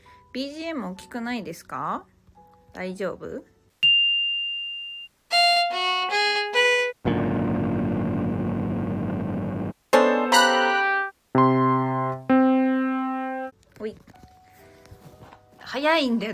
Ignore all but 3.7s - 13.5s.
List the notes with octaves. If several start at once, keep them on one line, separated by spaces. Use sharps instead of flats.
F7
F5
F#4
G#4
B4
G#1 F#2 A#2 D3
G#3 B3 C#4 D4 A4 C5
C#3 G4 A#5 B5 F#6
C3 C6
C4